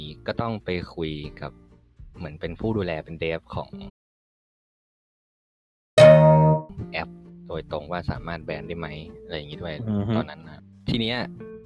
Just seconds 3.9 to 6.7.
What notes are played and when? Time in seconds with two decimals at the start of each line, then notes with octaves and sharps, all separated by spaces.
5.98 D#2 D#3 D#5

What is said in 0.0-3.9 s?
ก็ต้องไปคุยกับเหมือนเป็นผู้ดูแลเป็นเดฟของ